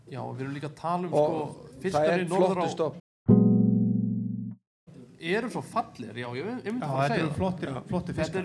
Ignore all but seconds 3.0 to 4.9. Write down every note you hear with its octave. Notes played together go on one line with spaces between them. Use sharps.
A#2 F#3 G#3 B3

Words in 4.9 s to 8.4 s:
eru svo fallir, já, ég, myndi Já, að þetta segja flottir, flottir Þetta fiskar.